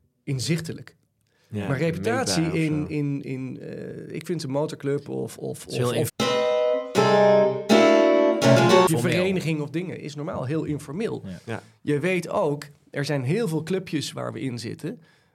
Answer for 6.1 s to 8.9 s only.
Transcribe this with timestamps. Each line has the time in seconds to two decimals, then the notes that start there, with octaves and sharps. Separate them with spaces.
6.20 C4 B4 D#5
6.95 C3 G3 G#3 D#4 G#4 A4
7.69 A3 A#3 C4 D4 E4 F#4
8.42 C3 G3 A3 A#3 C#4
8.56 F3 G#3
8.69 F#3 A#3 F#4 G4 C#5 A5